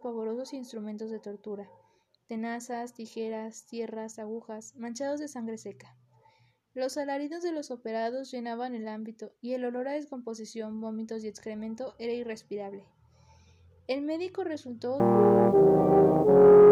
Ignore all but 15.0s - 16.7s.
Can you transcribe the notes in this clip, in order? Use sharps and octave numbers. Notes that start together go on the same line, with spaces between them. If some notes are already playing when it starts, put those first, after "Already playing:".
Already playing: A#2 G3
G#4
E2 C3 D#3 F#3 G4
D2 C#3 F#3 G#4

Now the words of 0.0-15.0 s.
pavorosos instrumentos de tortura, tenazas, tijeras, tierras, agujas, manchados de sangre seca. Los alaridos de los operados llenaban el ámbito, y el olor a descomposición, vómitos y excremento era irrespirable. El médico resultó